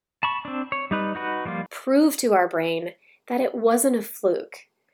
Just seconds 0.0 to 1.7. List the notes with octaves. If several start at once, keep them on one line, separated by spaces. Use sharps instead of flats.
A5 B5 C#6
C4 D4
C#5
G3 D#4 B4
D#4 F#4 B4
F3 G3 A#3 F4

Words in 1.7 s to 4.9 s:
prove to our brain that it wasn't a fluke,